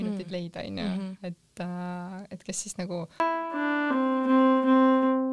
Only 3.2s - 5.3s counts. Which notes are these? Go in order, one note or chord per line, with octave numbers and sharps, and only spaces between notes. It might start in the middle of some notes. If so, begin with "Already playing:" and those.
Already playing: E4
D4
C4
C4
C4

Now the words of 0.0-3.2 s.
minutid mm. leida, onju, mhm. et et kes siis nagu,